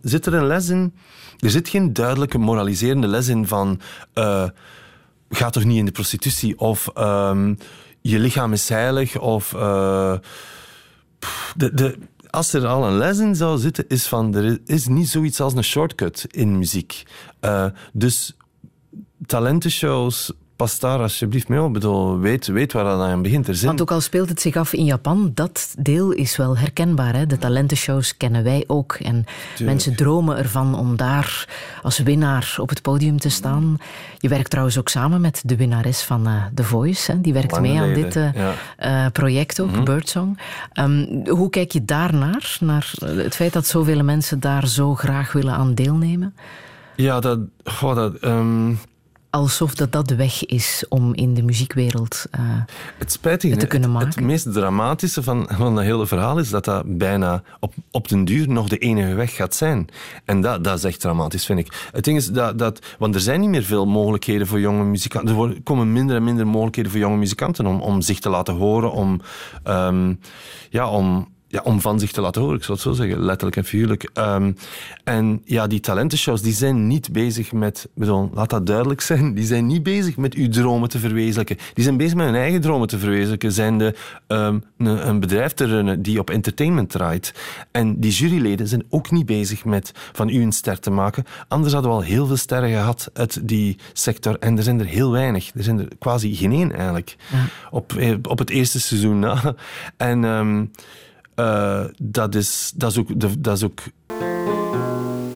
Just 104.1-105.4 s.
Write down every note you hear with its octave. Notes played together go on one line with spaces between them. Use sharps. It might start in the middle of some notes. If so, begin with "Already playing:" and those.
Already playing: A3 F4
F3
G#3 D4
B2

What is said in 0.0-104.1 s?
Zit er een les in? Er zit geen duidelijke moraliserende les in van... Uh, ga toch niet in de prostitutie. Of um, je lichaam is heilig. Of... Uh, de, de, als er al een les in zou zitten, is van er is niet zoiets als een shortcut in muziek. Uh, dus talentenshows, pas daar alsjeblieft mee op. bedoel, weet, weet waar dat aan begint. Er zijn... Want ook al speelt het zich af in Japan, dat deel is wel herkenbaar. Hè? De talentenshows kennen wij ook. En Tuurlijk. mensen dromen ervan om daar als winnaar op het podium te staan. Je werkt trouwens ook samen met de winnares van uh, The Voice. Hè? Die werkt mee aan dit uh, ja. uh, project ook, mm-hmm. Birdsong. Um, hoe kijk je daarnaar? Naar het feit dat zoveel mensen daar zo graag willen aan deelnemen? Ja, dat... Oh, dat um alsof dat dat de weg is om in de muziekwereld uh, het spijtige, te kunnen maken. Het, het meest dramatische van, van dat hele verhaal is dat dat bijna op, op den duur nog de enige weg gaat zijn. En dat, dat is echt dramatisch, vind ik. Het ding is dat, dat... Want er zijn niet meer veel mogelijkheden voor jonge muzikanten. Er komen minder en minder mogelijkheden voor jonge muzikanten om, om zich te laten horen, om... Um, ja, om ja, om van zich te laten horen, ik zou het zo zeggen, letterlijk en figuurlijk. Um, en ja, die talentenshows, die zijn niet bezig met, bedoel, laat dat duidelijk zijn, die zijn niet bezig met uw dromen te verwezenlijken. Die zijn bezig met hun eigen dromen te verwezenlijken, zijn de, um, een, een bedrijf te runnen die op entertainment draait. En die juryleden zijn ook niet bezig met van u een ster te maken. Anders hadden we al heel veel sterren gehad uit die sector. En er zijn er heel weinig. Er zijn er quasi geen één eigenlijk. Ja. Op, op het eerste seizoen na. En... Um, uh, dat, is, dat, is ook, dat is ook...